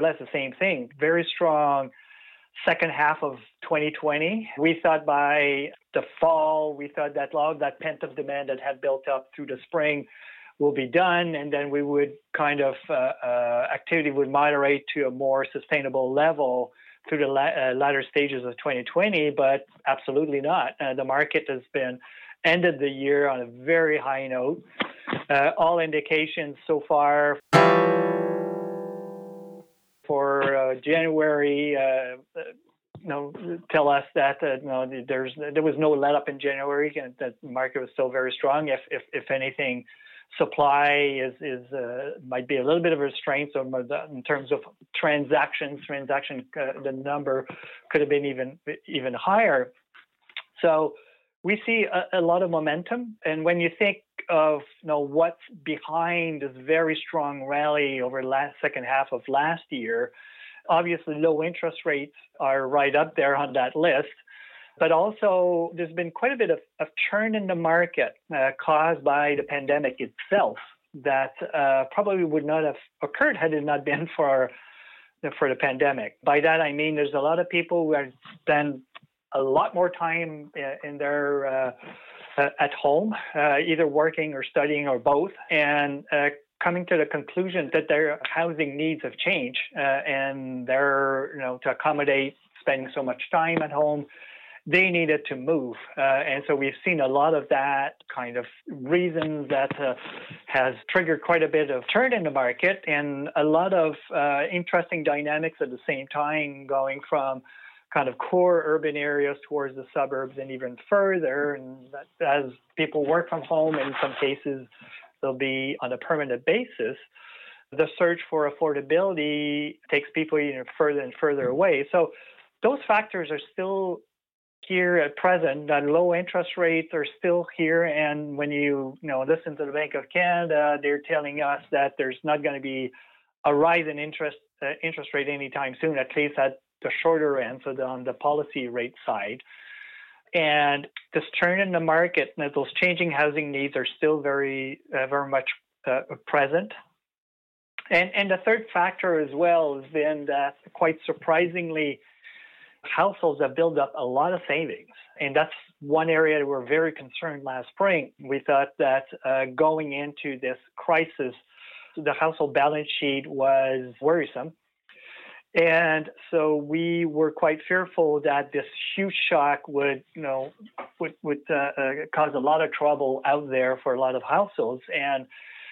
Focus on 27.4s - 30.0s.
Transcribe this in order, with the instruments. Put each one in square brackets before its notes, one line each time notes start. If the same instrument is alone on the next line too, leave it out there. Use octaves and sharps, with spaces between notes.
[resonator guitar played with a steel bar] E3 F3 G3 B4 C#5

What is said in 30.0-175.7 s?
for uh, January, uh, you know, tell us that uh, you know, there's there was no let up in January, and the market was still very strong. If if if anything, supply is is uh, might be a little bit of a restraint. So in terms of transactions, transaction uh, the number could have been even even higher. So we see a, a, lot of momentum, and when you think of you know what's behind this very strong rally over last second half of last year, obviously low interest rates are right up there on that list. But also, there's been quite a bit of, of churn in the market uh, caused by the pandemic itself that uh, probably would not have occurred had it not been for for the pandemic. By that I mean there's a lot of people who have spent a lot more time uh, in their uh, uh, at home, uh, either working or studying or both, and uh, coming to the conclusion that their housing needs have changed, and they're you know to accommodate spending so much time at home they needed to move. Uh, and so we've seen a lot of that kind of reasons that uh, has triggered quite a bit of churn in the market and a lot of uh, interesting dynamics at the same time going from kind of core urban areas towards the suburbs and even further. And as people work from home, in some cases, they'll be on a permanent basis. The search for affordability takes people even further and further away. So those factors are still here at present that low interest rates are still here. And when you you know listen to the bank of canada they're telling us that there's not going to be a rise in interest uh, interest rate anytime soon at least at the shorter end so the, on the policy rate side. And this churn in the market and those changing housing needs are still very uh, very much uh, present. And and the third factor as well has been that quite surprisingly households have built up a lot of savings. And that's one area that we're very concerned last spring. We thought that uh, going into this crisis, the household balance sheet was worrisome. And so we were quite fearful that this huge shock would, you know, would, would uh, uh, cause a lot of trouble out there for a lot of households. And